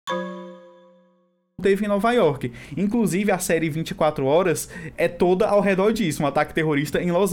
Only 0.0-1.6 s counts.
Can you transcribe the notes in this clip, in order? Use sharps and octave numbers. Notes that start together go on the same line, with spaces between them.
F#3 F4 C5 B5 C#6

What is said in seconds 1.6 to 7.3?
teve em Nova York. Inclusive, a série 24 Horas é toda ao redor disso, um ataque terrorista em Los